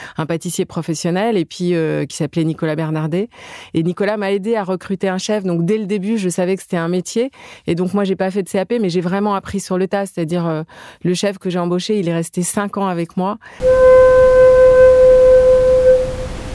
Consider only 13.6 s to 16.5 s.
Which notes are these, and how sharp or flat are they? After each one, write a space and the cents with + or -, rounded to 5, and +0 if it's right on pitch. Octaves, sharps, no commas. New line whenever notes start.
C5 -35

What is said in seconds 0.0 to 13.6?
un pâtissier professionnel et puis euh, qui s'appelait Nicolas Bernardet. Et Nicolas m'a aidé à recruter un chef. Donc, dès le début, je savais que c'était un métier. Et donc, moi, j'ai pas fait de CAP, mais j'ai vraiment appris sur le tas. C'est-à-dire, le chef que j'ai embauché, il est resté cinq ans avec moi